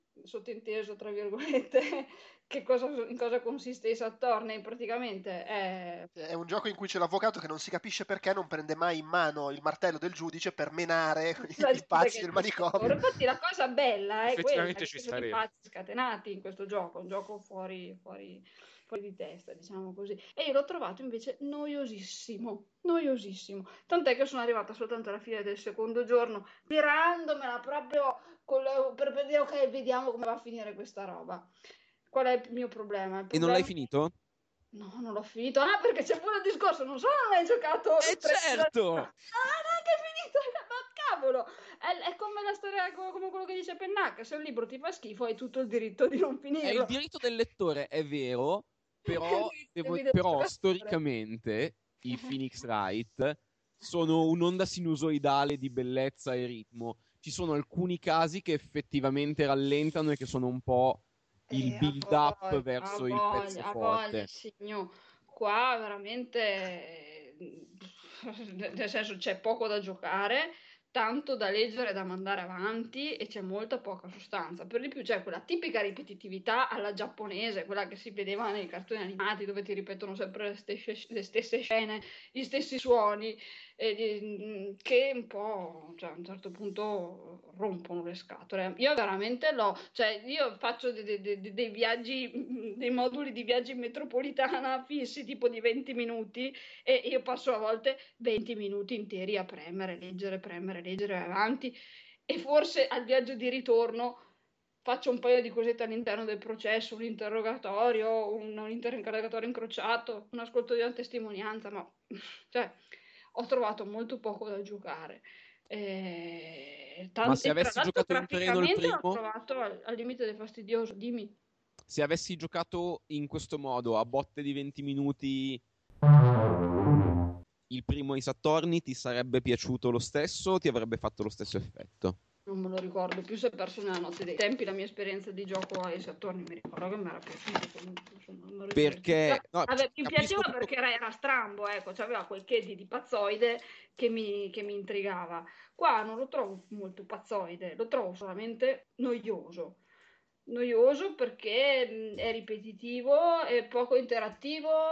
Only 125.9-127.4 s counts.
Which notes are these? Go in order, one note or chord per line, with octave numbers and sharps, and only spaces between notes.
D3
B2
A2
F2
F2
F2
G2
D3
G2
F2
F2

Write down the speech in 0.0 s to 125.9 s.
Sottinteso, tra virgolette, che cosa, in cosa consiste i Saturnei. Praticamente è... È un gioco in cui c'è l'avvocato che non si capisce perché non prende mai in mano il martello del giudice per menare La i pazzi del manicomio. Infatti la cosa bella è quella ci sono i pazzi scatenati in questo gioco, un gioco fuori, fuori, fuori di testa, diciamo così. E io l'ho trovato invece noiosissimo, noiosissimo. Tant'è che sono arrivata soltanto alla fine del secondo giorno, tirandomela proprio con le- per dire ok, vediamo come va a finire questa roba. Qual è il mio problema? Il E non l'hai problema- finito? No, non l'ho finito. Ah, perché c'è pure il discorso, non solo non hai giocato... Eh, tre- certo! Ah, neanche finito, ma cavolo! È, è come la storia, come quello che dice Pennac, se un libro ti fa schifo hai tutto il diritto di non È finirlo. il diritto del lettore, è vero, però, devo- però storicamente i Phoenix Wright sono un'onda sinusoidale di bellezza e ritmo. Ci sono alcuni casi che effettivamente rallentano e che sono un po' il Eh, build up voglia, verso il voglia, pezzo a forte. voglia. Qua veramente, eh, nel senso, c'è poco da giocare, tanto da leggere e da mandare avanti e c'è molta poca sostanza. Per di più c'è quella tipica ripetitività alla giapponese, quella che si vedeva nei cartoni animati dove ti ripetono sempre le stesse, le stesse scene, gli stessi suoni, e di- che un po', cioè, a un certo punto rompono le scatole. Io veramente l'ho, cioè io faccio de- de- de- dei viaggi, dei moduli di viaggi in metropolitana fissi tipo di 20 minuti e io passo a volte 20 minuti interi a premere, leggere, premere, leggere avanti e forse al viaggio di ritorno faccio un paio di cosette all'interno del processo, un interrogatorio, un, un interrogatorio incrociato, un ascolto di una testimonianza, ma cioè, ho trovato molto poco da giocare. Eh, Ma se avessi giocato in treno il praticamente l'ho primo? trovato al, al limite del fastidioso, dimmi. Se avessi giocato in questo modo, a botte di 20 minuti,